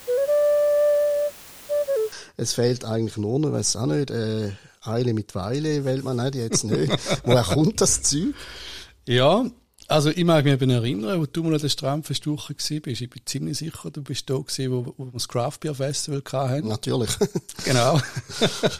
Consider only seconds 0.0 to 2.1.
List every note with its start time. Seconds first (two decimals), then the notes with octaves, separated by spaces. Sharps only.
0.08 B4
0.18 C#5
0.27 D5
1.69 D5
1.88 C#5
1.96 A4